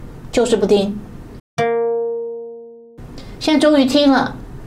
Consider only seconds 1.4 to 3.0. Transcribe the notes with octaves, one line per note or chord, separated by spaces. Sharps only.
A#3